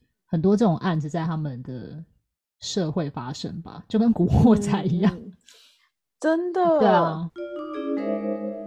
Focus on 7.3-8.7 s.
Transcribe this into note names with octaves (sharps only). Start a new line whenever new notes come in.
F4 D5
D#4 D6
C#4 E4 G#4 D5
G#3 D#4 A#4 C5 C#5 E5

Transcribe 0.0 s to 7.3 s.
很多这种案子在他们的社会发生吧，就跟古惑仔一样。嗯真的，对啊。